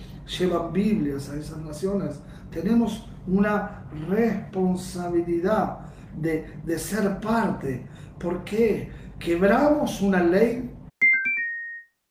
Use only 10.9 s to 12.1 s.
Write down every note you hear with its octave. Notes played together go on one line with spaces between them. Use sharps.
C7
G6
D7
A#6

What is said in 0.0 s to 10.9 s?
llevan Biblias a esas naciones. Tenemos una responsabilidad de, de ser parte. ¿Por qué? Quebramos una ley